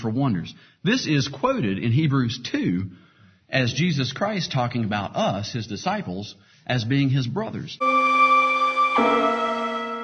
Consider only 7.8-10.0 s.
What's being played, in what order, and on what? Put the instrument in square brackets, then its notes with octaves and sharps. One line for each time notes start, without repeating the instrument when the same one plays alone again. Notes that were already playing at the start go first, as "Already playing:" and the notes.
Already playing: [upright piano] C4 [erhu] D6
[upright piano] A#3 [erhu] E5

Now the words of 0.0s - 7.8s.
for wonders. This is quoted in Hebrews 2 as Jesus Christ talking about us, his disciples, as being his brothers.